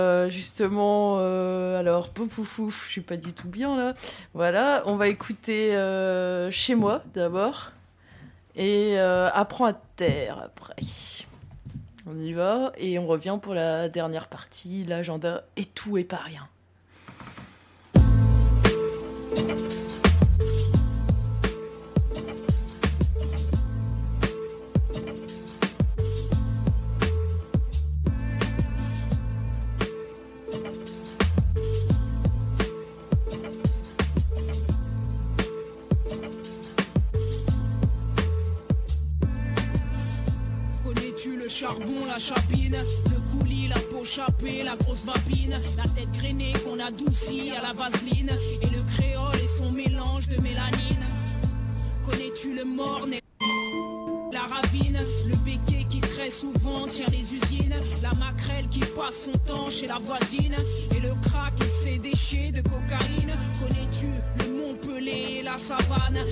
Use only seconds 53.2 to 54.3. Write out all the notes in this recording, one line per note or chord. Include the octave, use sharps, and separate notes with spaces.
A3 C6
E4
E4